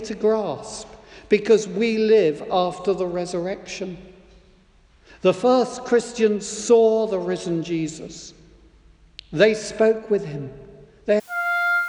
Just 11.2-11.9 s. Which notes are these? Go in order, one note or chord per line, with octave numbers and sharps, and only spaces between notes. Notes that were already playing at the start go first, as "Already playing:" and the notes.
F5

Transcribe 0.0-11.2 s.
to grasp because we live after the resurrection. The first Christians saw the risen Jesus. They spoke with him. They